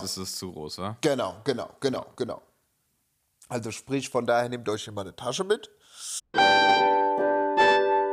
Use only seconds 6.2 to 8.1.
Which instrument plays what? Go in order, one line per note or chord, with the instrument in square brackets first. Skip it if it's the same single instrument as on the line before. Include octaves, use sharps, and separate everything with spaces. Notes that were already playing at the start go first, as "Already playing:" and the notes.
[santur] D4 G4 B4 [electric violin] G5
[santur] D4 G4 B4
D4 G4 B4
[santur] D4 G4 B4 [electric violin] A5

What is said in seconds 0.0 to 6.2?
ist es zu groß, ja? Genau, genau, genau, genau. Also sprich, von daher nehmt euch immer eine Tasche mit.